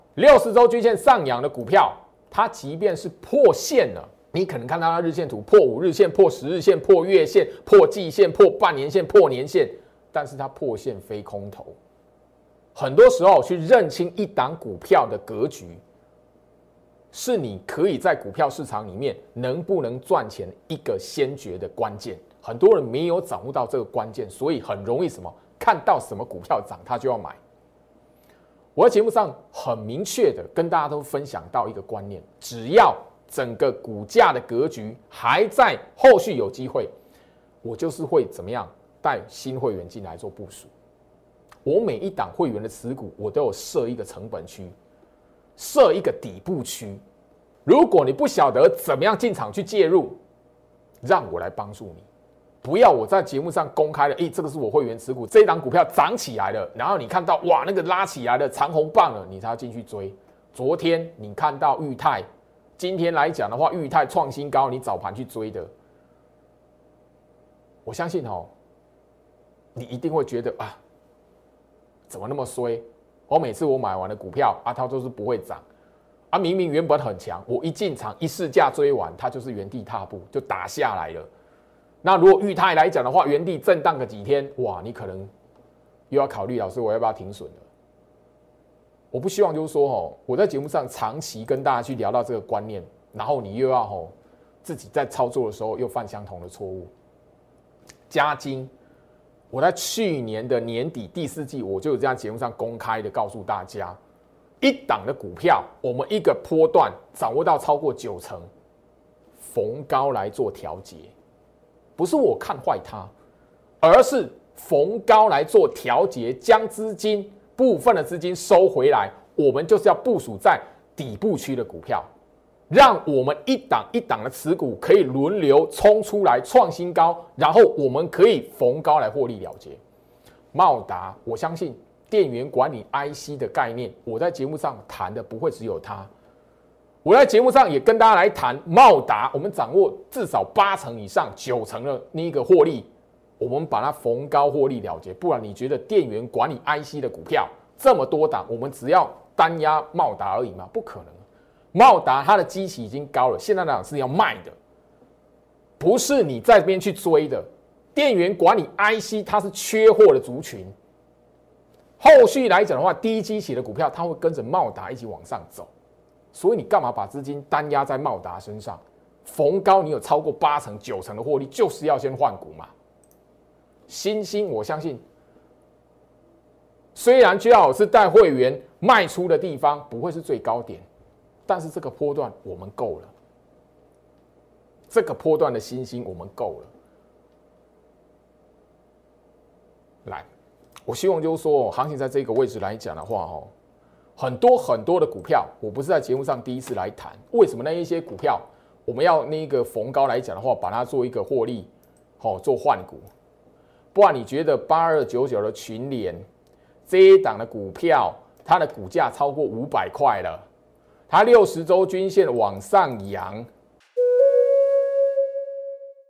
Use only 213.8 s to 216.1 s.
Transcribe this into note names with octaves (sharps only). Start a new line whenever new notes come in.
B4
C#5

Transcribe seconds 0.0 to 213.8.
六十周均线上扬的股票，它即便是破线了，你可能看到它日线图破五日线、破十日线、破月线、破季线、破半年线、破年线，但是它破线非空头。很多时候，去认清一档股票的格局，是你可以在股票市场里面能不能赚钱一个先决的关键。很多人没有掌握到这个关键，所以很容易什么看到什么股票涨，他就要买。我在节目上很明确的跟大家都分享到一个观念：只要整个股价的格局还在，后续有机会，我就是会怎么样带新会员进来做部署。我每一档会员的持股，我都有设一个成本区，设一个底部区。如果你不晓得怎么样进场去介入，让我来帮助你。不要我在节目上公开了，诶，这个是我会员持股，这一档股票涨起来了，然后你看到哇，那个拉起来的长红棒了，你才要进去追。昨天你看到裕泰，今天来讲的话，裕泰创新高，你早盘去追的，我相信哦，你一定会觉得啊。怎么那么衰？我每次我买完的股票，啊，它都是不会涨，啊，明明原本很强，我一进场一试价追完，它就是原地踏步就打下来了。那如果裕泰来讲的话，原地震荡个几天，哇，你可能又要考虑，老师我要不要停损了？我不希望就是说，哦，我在节目上长期跟大家去聊到这个观念，然后你又要吼自己在操作的时候又犯相同的错误，加金。我在去年的年底第四季，我就有在节目上公开的告诉大家，一档的股票，我们一个波段掌握到超过九成，逢高来做调节，不是我看坏它，而是逢高来做调节，将资金部分的资金收回来，我们就是要部署在底部区的股票。让我们一档一档的持股可以轮流冲出来创新高，然后我们可以逢高来获利了结。茂达，我相信 电源管理 IC 的概念，我在节目上谈的不会只有它。我在节目上也跟大家来谈茂达，我们掌握至少八成以上、九成的那个获利，我们把它逢高获利了结。不然你觉得电源管理 IC 的股票 这么多档，我们只要单压茂达而已吗？不可能。茂达它的基期已经高了，现在讲是要卖的，不是你在这边去追的。电源管理 IC 它是缺货的族群，后续来讲的话，低基期的股票它会跟着茂达一起往上走，所以你干嘛把资金单压在茂达身上？逢高你有超过八成九成的获利，就是要先换股嘛。新兴我相信，虽然最好是带会员卖出的地方不会是最高点。但是这个波段我们够了，这个波段的新星我们够了。来，我希望就是说，行情在这个位置来讲的话，哦，很多很多的股票，我不是在节目上第一次来谈。为什么那一些股票我们要那个逢高来讲的话，把它做一个获利，好做换股？不然你觉得八二九九的群联这一档的股票，它的股价超过五百块了？它六十周均线往上扬，